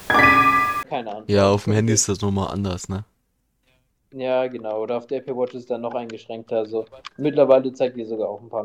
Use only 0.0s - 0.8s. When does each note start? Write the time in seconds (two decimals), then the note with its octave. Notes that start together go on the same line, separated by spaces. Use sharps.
0.10 G#6
0.14 D6
0.19 B6
0.23 D#7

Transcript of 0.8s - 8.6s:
keine Antwort. Ja, auf dem Handy ist das nochmal anders, ne? Ja, genau. Oder auf der Apple Watch ist dann noch eingeschränkter. So. Mittlerweile zeigt die sogar auch ein paar